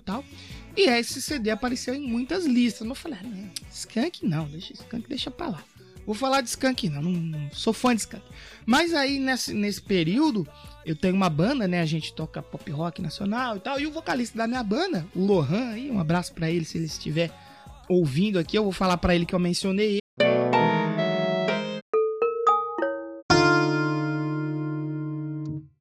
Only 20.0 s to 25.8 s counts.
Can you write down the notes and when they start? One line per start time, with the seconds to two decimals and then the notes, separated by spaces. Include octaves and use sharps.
20.20 B2 F#3 A3 D5
20.53 D#3 E3 G#3 A#4 A5
20.98 F#3 E5
21.48 G#3 A#4 C5
21.93 A4
22.22 A#4
22.47 G#5 D#6
22.78 E4 C#5
23.30 D3 D#4 F4